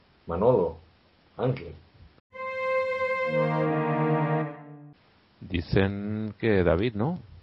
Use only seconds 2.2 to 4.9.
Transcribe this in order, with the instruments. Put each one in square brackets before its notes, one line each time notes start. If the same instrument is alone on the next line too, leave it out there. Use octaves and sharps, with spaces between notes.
[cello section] C5
[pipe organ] D#3 A#3
[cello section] D3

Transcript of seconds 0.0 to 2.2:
Manolo, Ángel.